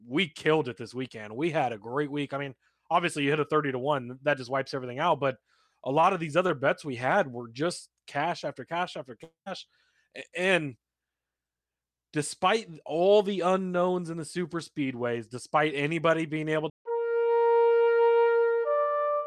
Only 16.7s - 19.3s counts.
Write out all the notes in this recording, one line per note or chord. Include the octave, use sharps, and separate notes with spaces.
A#4
D5